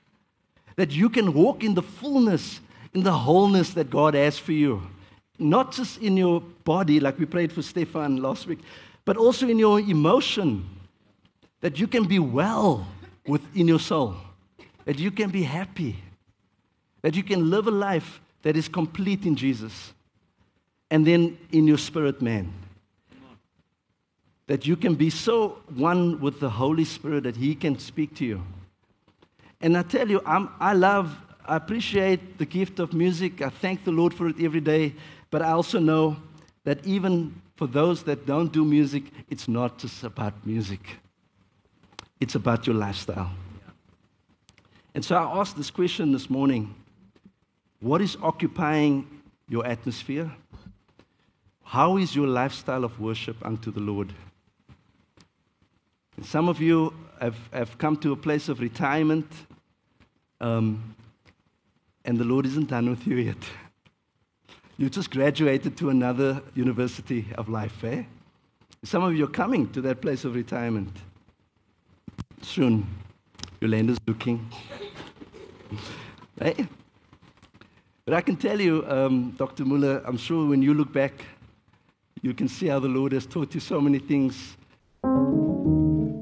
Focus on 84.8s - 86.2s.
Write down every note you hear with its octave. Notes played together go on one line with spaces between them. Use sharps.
C4
C#3 C#4
D#3 A3 D#4
F#3 C#4
D#2 D#3 D#4
C#3
A3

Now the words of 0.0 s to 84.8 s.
That you can walk in the fullness, in the wholeness that God has for you. Not just in your body, like we prayed for Stefan last week, but also in your emotion. That you can be well within your soul. That you can be happy. That you can live a life that is complete in Jesus. And then in your spirit, man that you can be so one with the Holy Spirit that He can speak to you. And I tell you, I'm, I love, I appreciate the gift of music. I thank the Lord for it every day. But I also know that even for those that don't do music, it's not just about music, it's about your lifestyle. And so I asked this question this morning What is occupying your atmosphere? How is your lifestyle of worship unto the Lord? Some of you have, have come to a place of retirement, um, and the Lord isn't done with you yet. You just graduated to another university of life, eh? Some of you are coming to that place of retirement. Soon, your land is looking. hey? But I can tell you, um, Dr. Muller, I'm sure when you look back, you can see how the Lord has taught you so many things